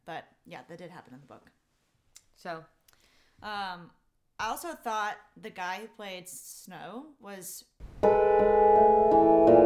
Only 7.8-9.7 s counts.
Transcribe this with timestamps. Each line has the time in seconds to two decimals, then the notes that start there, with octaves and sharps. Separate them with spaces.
8.03 G#3 A4 B4
8.39 G#3
8.76 A3
9.11 E3
9.47 A#2